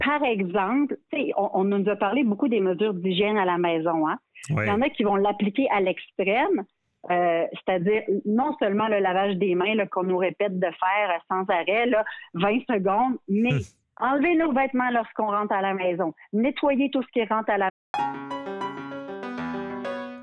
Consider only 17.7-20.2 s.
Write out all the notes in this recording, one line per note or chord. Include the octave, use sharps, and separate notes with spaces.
G#5
C#3 A#5
C#3
C#4 B5
G3
C#3 B5
C#3
C#4
G3
B3
E2
G3
B2
B3 C#5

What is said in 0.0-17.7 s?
Par exemple, on, on, nous a parlé beaucoup des mesures d'hygiène à la maison. Hein? Il y en a qui vont l'appliquer à l'extrême, euh, c'est-à-dire non seulement le lavage des mains qu'on nous répète de faire sans arrêt, là, 20 secondes, mais hum. enlever nos vêtements lorsqu'on rentre à la maison, nettoyer tout ce qui rentre à la